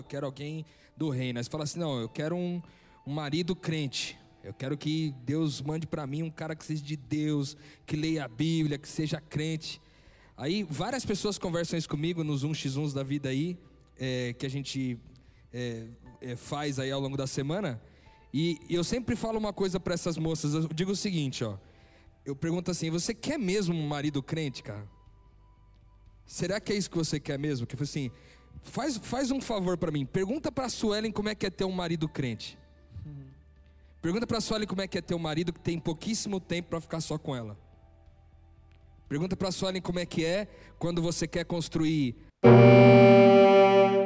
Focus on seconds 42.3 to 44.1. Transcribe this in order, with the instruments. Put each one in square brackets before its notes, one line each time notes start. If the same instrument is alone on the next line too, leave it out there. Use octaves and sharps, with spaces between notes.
[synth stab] B2 A#3 [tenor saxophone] G3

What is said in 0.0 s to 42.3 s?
quero alguém do reino. Aí você fala assim, não, eu quero um, um marido crente. Eu quero que Deus mande para mim um cara que seja de Deus, que leia a Bíblia, que seja crente. Aí várias pessoas conversam isso comigo nos 1x1s da vida aí, é, que a gente é, é faz aí ao longo da semana. E eu sempre falo uma coisa para essas moças, eu digo o seguinte, ó. Eu pergunto assim: "Você quer mesmo um marido crente, cara? Será que é isso que você quer mesmo?" Que foi assim: "Faz, faz um favor para mim, pergunta para Suelen como é que é ter um marido crente." Pergunta para Suelen como é que é ter um marido que tem pouquíssimo tempo para ficar só com ela. Pergunta para Suelen como é que é quando você quer construir